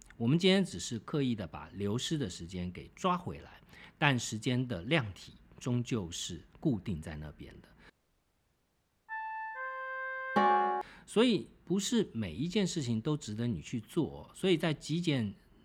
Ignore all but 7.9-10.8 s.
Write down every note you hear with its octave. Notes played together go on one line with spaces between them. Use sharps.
A5
C5
C#4 F#4 D5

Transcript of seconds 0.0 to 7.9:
我们今天只是刻意的把流失的时间给抓回来，但时间的量体终究是固定在那边的，